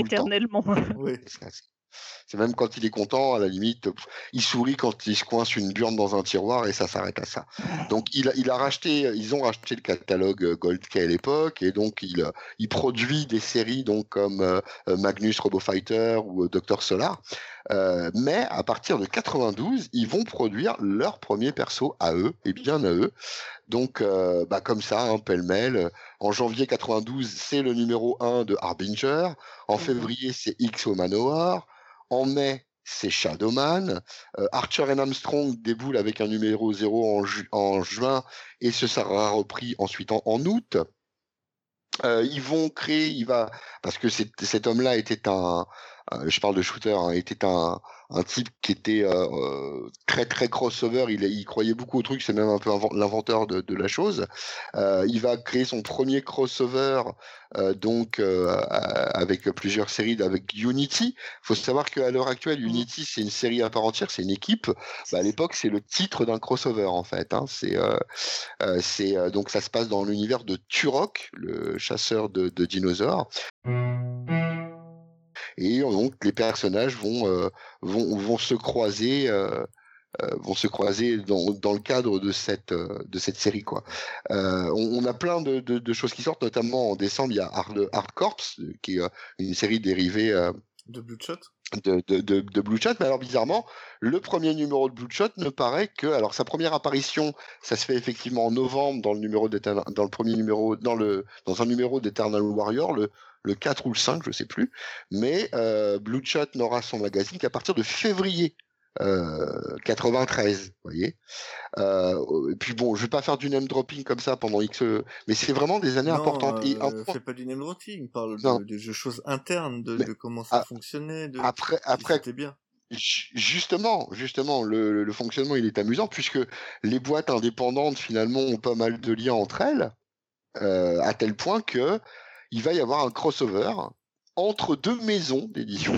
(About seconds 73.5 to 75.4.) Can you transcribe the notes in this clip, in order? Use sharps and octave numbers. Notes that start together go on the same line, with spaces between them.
B2
E3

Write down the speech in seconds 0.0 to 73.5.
le temps. éternellement. Oui. C'est- même quand il est content, à la limite, il sourit quand il se coince une burne dans un tiroir et ça s'arrête à ça. Donc il a, racheté, ils ont racheté le catalogue euh, Gold à l'époque et donc il, euh, il produit des séries donc comme euh, Magnus Robo Fighter ou Doctor Solar. Mais à partir de 92, ils vont produire leur premier perso à eux et bien à eux. Donc euh, bah comme ça, hein, pêle-mêle. En janvier 92, c'est le numéro 1 de Harbinger. En mhm. février, c'est X au Manoir. En mai, c'est Shadowman. Euh, Archer and Armstrong déboule avec un numéro 0 en, en juin et ce sera repris ensuite en, août. Euh, ils vont créer, il va parce que cet homme-là était un, euh, je parle de shooter, hein, était un, un type qui était euh, euh, très très crossover. Il, il croyait beaucoup au truc. C'est même un peu l'inventeur de, de, la chose. Euh, il va créer son premier crossover euh, donc avec plusieurs séries avec Unity. Il faut savoir qu'à l'heure actuelle, Unity c'est une série à part entière, c'est une équipe. Bah, à l'époque, c'est le titre d'un crossover en fait. Hein. C'est c'est donc ça se passe dans l'univers de Turok, le chasseur de, de, dinosaures,